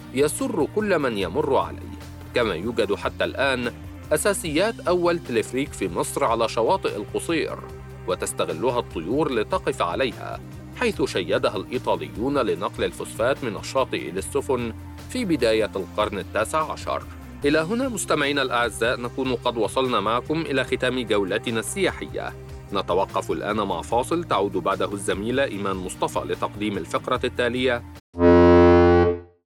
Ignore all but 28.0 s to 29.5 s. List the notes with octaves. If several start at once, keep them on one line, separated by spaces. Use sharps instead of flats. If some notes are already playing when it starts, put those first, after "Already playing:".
F2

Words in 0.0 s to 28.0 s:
يسر كل من يمر عليه. كما يوجد حتى الآن أساسيات أول تلفريك في مصر على شواطئ القصير وتستغلها الطيور لتقف عليها. حيث شيدها الإيطاليون لنقل الفوسفات من الشاطئ للسفن في بداية القرن التاسع عشر. إلى هنا مستمعينا الأعزاء نكون قد وصلنا معكم إلى ختام جولتنا السياحية. نتوقف الآن مع فاصل تعود بعده الزميلة إيمان مصطفى لتقديم الفقرة التالية.